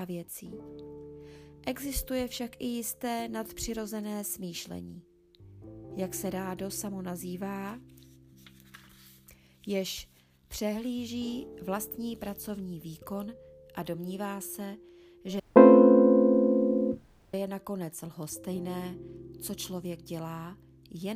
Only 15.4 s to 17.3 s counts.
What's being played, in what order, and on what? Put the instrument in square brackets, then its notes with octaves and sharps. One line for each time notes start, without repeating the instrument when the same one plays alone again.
[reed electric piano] A3 C4 C#4 F4 B4 C5